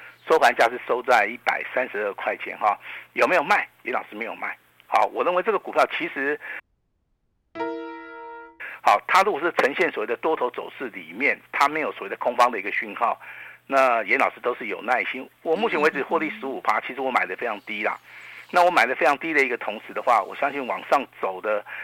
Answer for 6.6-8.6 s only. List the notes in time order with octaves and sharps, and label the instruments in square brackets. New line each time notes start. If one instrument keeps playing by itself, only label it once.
[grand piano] E4 A#4